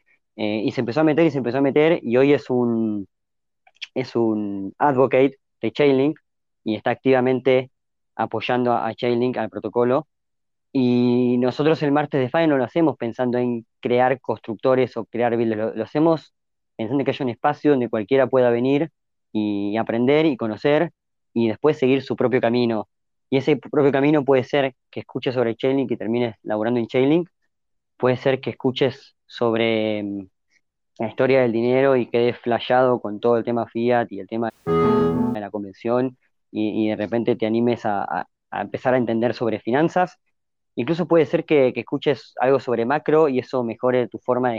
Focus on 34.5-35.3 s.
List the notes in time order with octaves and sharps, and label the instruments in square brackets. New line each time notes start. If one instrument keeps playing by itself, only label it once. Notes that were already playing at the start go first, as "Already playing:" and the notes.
[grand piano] E2 [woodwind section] G#4
[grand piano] B2 A3
E2
B2 A3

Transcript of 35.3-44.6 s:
de la convención y, de repente te animes a, empezar a entender sobre finanzas. Incluso puede ser que, que, escuches algo sobre macro y eso mejore tu forma de